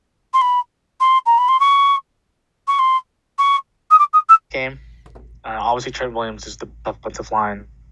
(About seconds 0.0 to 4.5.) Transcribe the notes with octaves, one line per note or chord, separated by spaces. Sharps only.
C6
B5
C6
A#5
B5
C6
C#6
C#6
C6
C#6
D#6
D6
D#6
E6